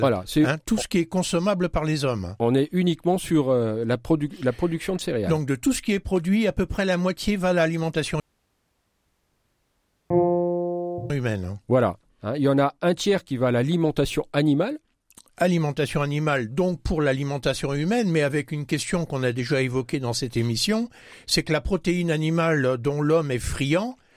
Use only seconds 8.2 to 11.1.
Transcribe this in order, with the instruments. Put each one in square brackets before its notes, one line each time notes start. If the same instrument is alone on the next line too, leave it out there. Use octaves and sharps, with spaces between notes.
[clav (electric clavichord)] F3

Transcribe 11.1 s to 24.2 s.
humaine. Voilà. Hein, il y en a un tiers qui va à l'alimentation animale. Alimentation animale, donc pour l'alimentation humaine, mais avec une question qu'on a déjà évoquée dans cette émission, c'est que la protéine animale dont l'homme est friand,